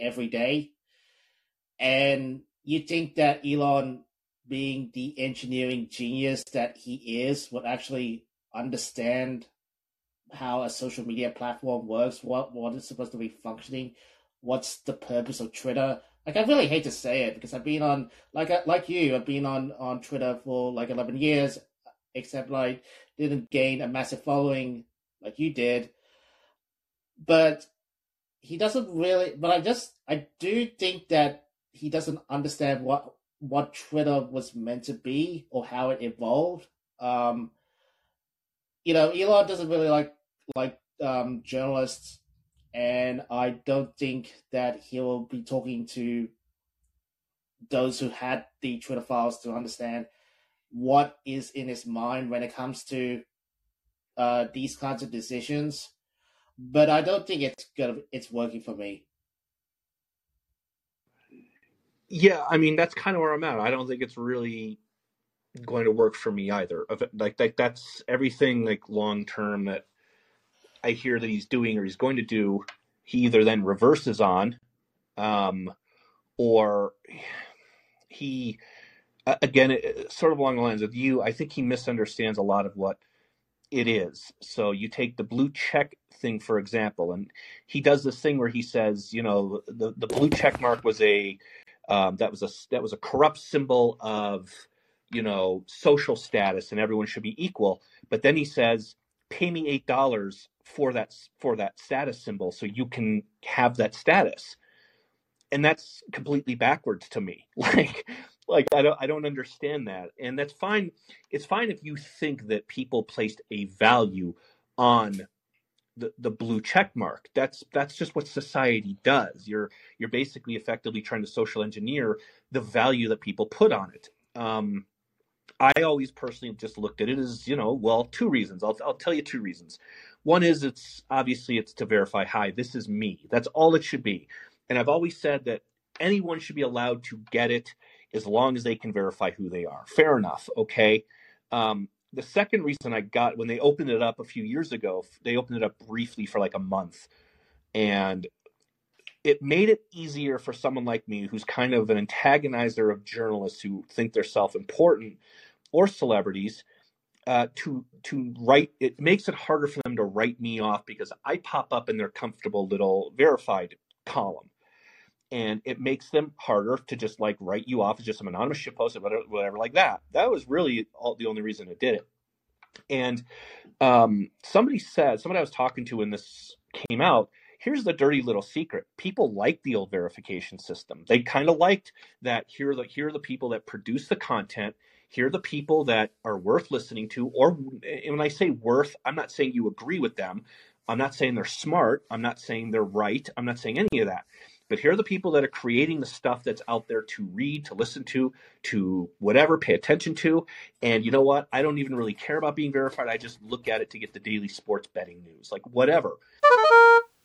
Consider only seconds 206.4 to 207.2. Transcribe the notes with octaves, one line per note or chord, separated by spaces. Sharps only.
D5
B4
A4
D#5
A#4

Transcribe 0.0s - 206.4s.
every day, and you think that Elon, being the engineering genius that he is, would actually understand how a social media platform works, what what is supposed to be functioning, what's the purpose of Twitter. Like I really hate to say it because I've been on like uh, like you, I've been on on Twitter for like eleven years, except like didn't gain a massive following like you did. But he doesn't really. But I just I do think that he doesn't understand what what Twitter was meant to be or how it evolved. Um, you know, Elon doesn't really like like um, journalists, and I don't think that he will be talking to those who had the Twitter files to understand what is in his mind when it comes to uh, these kinds of decisions. But I don't think it's gonna it's working for me. Yeah, I mean that's kind of where I'm at. I don't think it's really going to work for me either. Like, like that's everything like long term that I hear that he's doing or he's going to do. He either then reverses on, um, or he again sort of along the lines of you. I think he misunderstands a lot of what it is. So you take the blue check thing for example, and he does this thing where he says, you know, the the blue check mark was a um, that was a that was a corrupt symbol of you know social status and everyone should be equal. But then he says, pay me eight dollars for that for that status symbol so you can have that status and that's completely backwards to me like like I don't I don't understand that. And that's fine. It's fine if you think that people placed a value on the, the blue check mark. That's that's just what society does. You're you're basically effectively trying to social engineer the value that people put on it. Um, I always personally just looked at it as you know, well, two reasons. I'll I'll tell you two reasons. One is it's obviously it's to verify, hi, this is me. That's all it should be. And I've always said that anyone should be allowed to get it as long as they can verify who they are. Fair enough. Okay. Um, the second reason I got when they opened it up a few years ago, they opened it up briefly for like a month, and it made it easier for someone like me, who's kind of an antagonizer of journalists who think they're self-important or celebrities, uh, to to write. It makes it harder for them to write me off because I pop up in their comfortable little verified column and it makes them harder to just like write you off as just some anonymous shit post or whatever, whatever like that. That was really all, the only reason it did it. And um, somebody said, somebody I was talking to when this came out, here's the dirty little secret. People like the old verification system. They kind of liked that here are the here are the people that produce the content. Here are the people that are worth listening to. Or when I say worth, I'm not saying you agree with them. I'm not saying they're smart. I'm not saying they're right. I'm not saying any of that. But here are the people that are creating the stuff that's out there to read, to listen to, to whatever, pay attention to. And you know what? I don't even really care about being verified. I just look at it to get the daily sports betting news, like whatever.